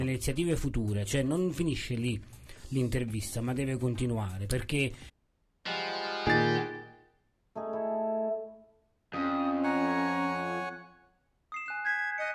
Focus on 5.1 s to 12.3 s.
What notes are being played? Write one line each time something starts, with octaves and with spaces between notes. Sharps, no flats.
F3 G3 G#3 F#5
A#2 D#3 G4 G#4 A6
A3 D#4 G#4
E4 A4
F2 C#4 D#6
C#5 F#5 G#5 A#5
D#6 C7 E7
G#5 F#6 E7
G6 G#6 B6
D#5 F#6 C#7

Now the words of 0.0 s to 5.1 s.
nelle iniziative future, cioè non finisce lì l'intervista ma deve continuare perché